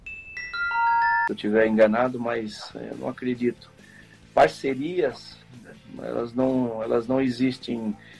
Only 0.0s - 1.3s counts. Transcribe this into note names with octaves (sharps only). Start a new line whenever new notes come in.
E7
B6
F6
A#5
G#6
A6